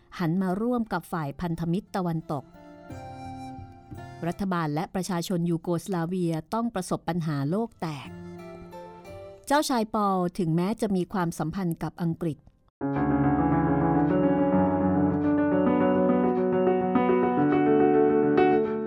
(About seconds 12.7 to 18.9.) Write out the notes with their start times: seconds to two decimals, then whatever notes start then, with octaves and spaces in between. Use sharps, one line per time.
12.81 C#3
12.96 D2
13.10 C#3
13.23 D2
13.38 E3
13.52 E3
13.67 C#3
13.81 E3
13.95 D3
14.10 F#3
14.23 C#4
14.38 C#4
14.52 F#2
14.66 F#3
14.80 F#2
14.95 D3
15.10 D3
15.24 D4
15.38 D4
15.51 F#3
15.66 B3
15.80 F#3
15.95 F#3
16.09 B3
16.24 F#4
16.37 F#3
16.52 F#3
16.67 F#4
16.81 F#3
16.95 B3
17.09 F#4
17.23 F#4
17.37 D3
17.52 F#4
17.66 A3
17.80 F#4
17.94 A3
18.09 A3
18.23 D3
18.37 F#4
18.51 A3
18.65 A3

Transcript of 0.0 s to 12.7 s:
หันมาร่วมกับฝ่ายพันธมิตรตะวันตกรัฐบาลและประชาชนยูโกสลาเวียต้องประสบปัญหาโลกแตกเจ้าชายปอลถึงแม้จะมีความสัมพันธ์กับอังกฤษ